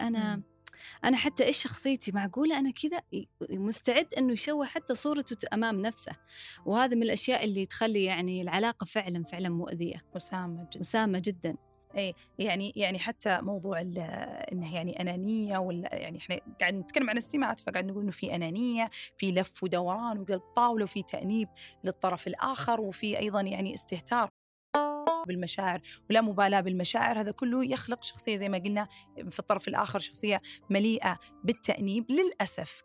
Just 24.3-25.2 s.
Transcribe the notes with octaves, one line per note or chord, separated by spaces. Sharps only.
D4
E4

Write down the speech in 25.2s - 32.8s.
بالمشاعر ولا مبالاة بالمشاعر. هذا كله يخلق شخصية زي ما قلنا في الطرف الآخر شخصية مليئة بالتأنيب. للأسف